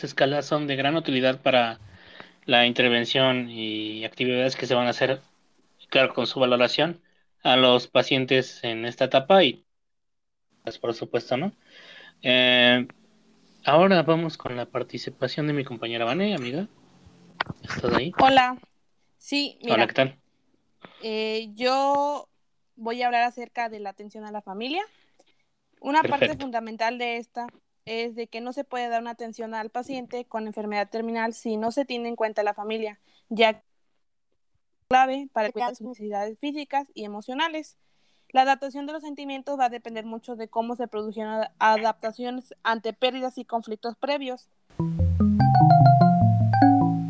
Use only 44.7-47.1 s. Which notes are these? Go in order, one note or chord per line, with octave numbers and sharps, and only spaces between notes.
E3
F2
G#3
C3 G5
F#5
D#3
F5
C3
F5
F3 F5
A2
A2
G5
C#4 F#5
E3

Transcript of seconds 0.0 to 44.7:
escalas son de gran utilidad para la intervención y actividades que se van a hacer, claro, con su valoración a los pacientes en esta etapa y, pues, por supuesto, ¿no? Eh, ahora vamos con la participación de mi compañera Vane, amiga. ¿Estás ahí? Hola. Sí, mira. Hola, ¿qué tal? Eh, yo voy a hablar acerca de la atención a la familia. Una Perfecto. parte fundamental de esta es de que no se puede dar una atención al paciente con enfermedad terminal si no se tiene en cuenta la familia, ya que es clave para cuidar sus necesidades físicas y emocionales. La adaptación de los sentimientos va a depender mucho de cómo se produjeron adaptaciones ante pérdidas y conflictos previos.